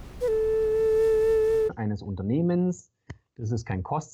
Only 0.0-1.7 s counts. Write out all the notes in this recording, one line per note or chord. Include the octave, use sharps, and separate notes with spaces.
B4
A4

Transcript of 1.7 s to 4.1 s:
eines Unternehmens. Das ist kein Cost